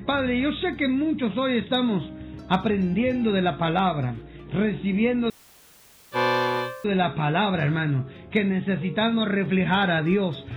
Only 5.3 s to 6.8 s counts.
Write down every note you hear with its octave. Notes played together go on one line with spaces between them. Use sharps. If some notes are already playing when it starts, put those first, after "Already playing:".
B2 C5 D5